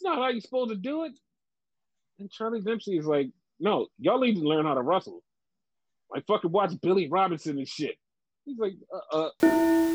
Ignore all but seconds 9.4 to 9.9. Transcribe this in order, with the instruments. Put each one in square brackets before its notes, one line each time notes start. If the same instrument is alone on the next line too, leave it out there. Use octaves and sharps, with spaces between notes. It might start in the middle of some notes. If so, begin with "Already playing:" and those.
[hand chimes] E4